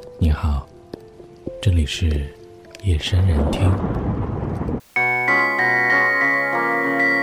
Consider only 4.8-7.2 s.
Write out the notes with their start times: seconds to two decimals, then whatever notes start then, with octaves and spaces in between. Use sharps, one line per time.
4.96 B2 C#7
5.28 G#3 C#4 F4 B6
5.58 B2 A#6
5.90 G#3 C#4 F4 A#6
6.21 C#3 B6
6.53 F3 A#3
6.84 C#3
7.00 B6